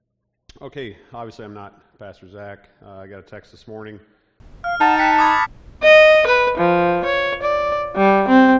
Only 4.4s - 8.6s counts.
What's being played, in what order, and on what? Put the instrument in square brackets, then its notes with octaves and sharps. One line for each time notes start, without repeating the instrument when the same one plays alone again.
[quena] F5 [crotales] F6
[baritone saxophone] D#4 [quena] F#5 [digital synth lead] A5
[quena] G5 [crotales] F#6 B6 C#7
[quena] B5 [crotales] D6 D#6 G#6
[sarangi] D#5
B4
F3
C#5
D5
G3
C4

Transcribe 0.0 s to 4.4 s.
Okay, obviously I'm not Pastor Zach. I got a text this morning